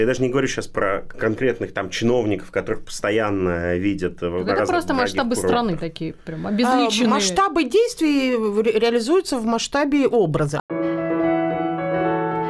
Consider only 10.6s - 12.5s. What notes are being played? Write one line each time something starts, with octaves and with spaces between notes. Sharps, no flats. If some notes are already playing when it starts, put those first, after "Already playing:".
E3 C#5
E5
E3
E5
F#5
E3 F#5
C#5
E3 F#4
A4
A4